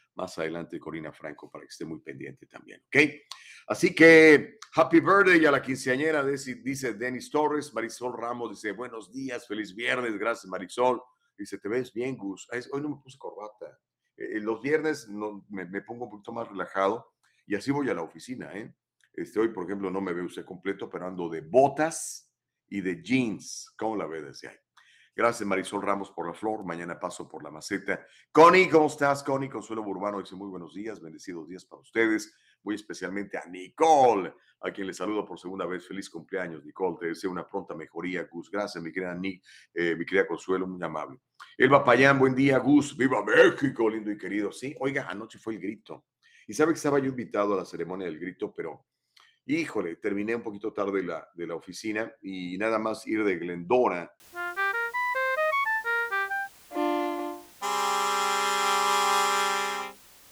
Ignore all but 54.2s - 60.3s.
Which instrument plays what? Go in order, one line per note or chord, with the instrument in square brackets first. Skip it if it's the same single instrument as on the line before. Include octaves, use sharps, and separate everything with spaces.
[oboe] F4
G4
A#4
B5
C5
D#5
C#6
A5
A#4
G4
G5
[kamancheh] D4 F4
[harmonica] G3 C4 G#4